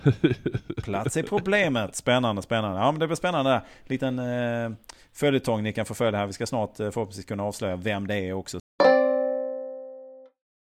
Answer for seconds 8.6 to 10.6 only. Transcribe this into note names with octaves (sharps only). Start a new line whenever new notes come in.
C4 D5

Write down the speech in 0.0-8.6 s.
plats är problemet. Spännande, spännande. Ja men det blir spännande. Liten eh, följetong ni kan förfölja här. Vi ska snart eh, förhoppningsvis kunna avslöja vem det är också.